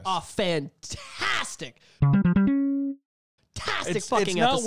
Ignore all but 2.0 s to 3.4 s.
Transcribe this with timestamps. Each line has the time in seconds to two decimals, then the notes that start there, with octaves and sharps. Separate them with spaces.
2.02 C#3
2.13 G3
2.25 F3
2.36 G3
2.47 C#4